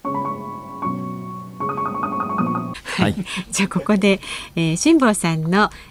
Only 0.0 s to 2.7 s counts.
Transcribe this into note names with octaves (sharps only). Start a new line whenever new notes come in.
C#3 G#3 C#4 C#6
B5
C#6
B2 F#3 C#4 C#6
C#3 G#3 C#4 C#6
D#6
C#6
D#6
C#6
D#6
C#6
D#6
C#6
A#2 F3 B3 D#6
C#6
D#6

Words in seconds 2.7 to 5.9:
はい、じゃあここで、えー、辛坊さんの